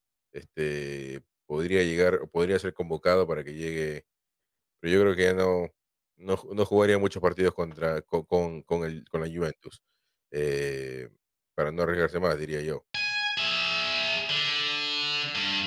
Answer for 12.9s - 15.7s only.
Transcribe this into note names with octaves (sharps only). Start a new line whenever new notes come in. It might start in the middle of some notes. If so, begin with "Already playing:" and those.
G#5
G#4 E5
D3
G2